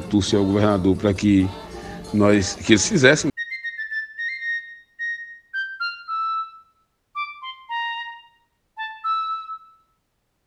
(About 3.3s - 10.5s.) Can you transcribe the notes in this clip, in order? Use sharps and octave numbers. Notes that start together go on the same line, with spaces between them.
A#6
C7
A#6
A6
A6
A#6
C7
A#6
A#6
G6
F6
E6
D6
C6
A#5
A5
E6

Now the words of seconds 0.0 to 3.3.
Túrcia e ao governador, para que nós que eles fizessem